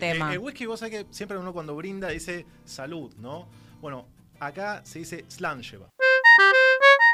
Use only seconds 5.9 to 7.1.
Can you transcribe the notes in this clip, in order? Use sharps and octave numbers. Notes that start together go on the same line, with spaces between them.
C5
A#5
G4
C5
C#5
A#5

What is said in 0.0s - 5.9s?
tema? El, el whisky, vos sabés que siempre uno cuando brinda dice salud, ¿no? Bueno, acá se dice